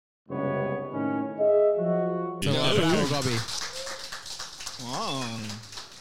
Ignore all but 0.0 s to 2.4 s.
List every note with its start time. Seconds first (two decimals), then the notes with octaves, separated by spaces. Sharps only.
0.29 F#1 C#2 G2 C3 B3 C#5
0.93 A2 D#3 A3 C#4
1.39 G#4 D#5 E5
1.78 F3 F#3 F#4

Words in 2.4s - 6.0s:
Szóval bravo, Gabi. Ah.